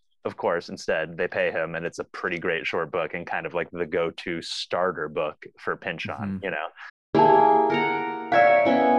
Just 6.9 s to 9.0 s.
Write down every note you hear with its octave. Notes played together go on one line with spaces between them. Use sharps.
A#3 E4 G4 G#4 A5
A#4 F#5 A#5
A#4 C#5 D5 E5 F5
B3 C#4 E4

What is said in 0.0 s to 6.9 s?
Of course, instead, they pay him, and it's a pretty great short book and kind of like the go to starter book for Pynchon, Mhm. you know?